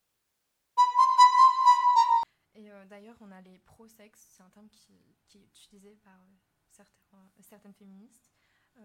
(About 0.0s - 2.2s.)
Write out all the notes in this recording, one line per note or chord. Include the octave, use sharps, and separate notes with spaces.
B5
C6
B5
C6
B5
A#5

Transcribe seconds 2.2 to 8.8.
et euh, d'ailleurs on a les pro-sex c'est un terme qui, qui, est utilisé par euh, certaines féministes